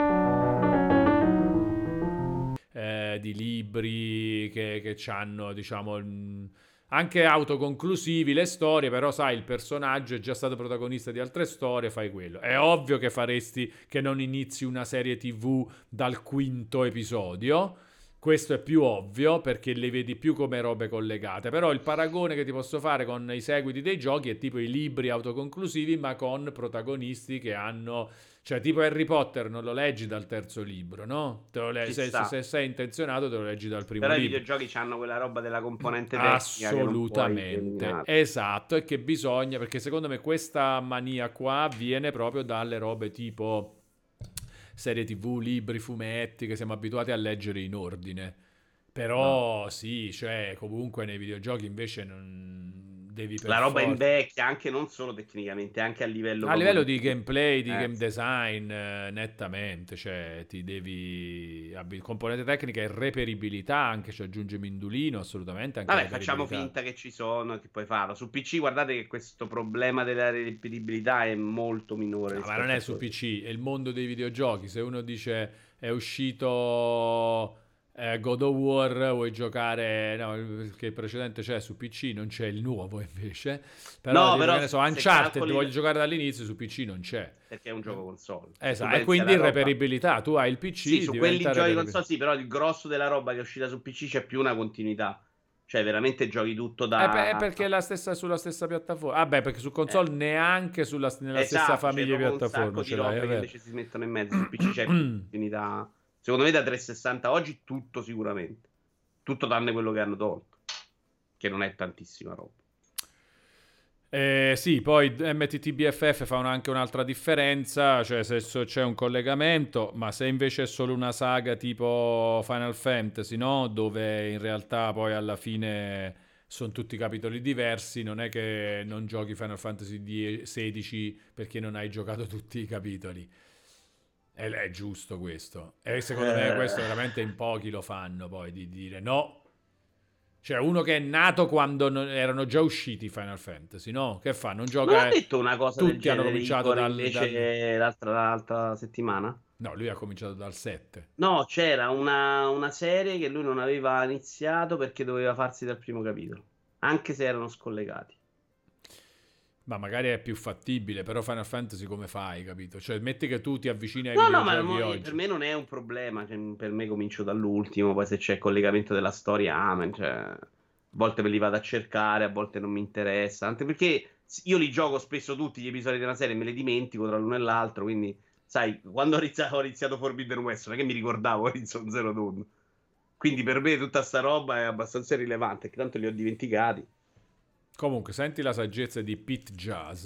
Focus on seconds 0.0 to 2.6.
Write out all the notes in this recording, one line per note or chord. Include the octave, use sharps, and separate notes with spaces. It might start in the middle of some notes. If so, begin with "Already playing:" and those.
Already playing: D4
F#3
B2
B2
F#3
D4
F#3 C#4
A2 C#4
A2 D4
F#3 D#4
E3
A2
A2
E3
F3
C3
C3